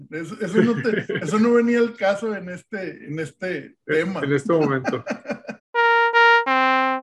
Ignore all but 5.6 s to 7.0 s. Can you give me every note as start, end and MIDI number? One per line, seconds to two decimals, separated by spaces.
5.75 6.08 70
6.14 6.40 70
6.47 6.97 60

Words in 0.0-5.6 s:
Eso, eso, no te, eso, no venía al caso en este, en este tema. En este momento.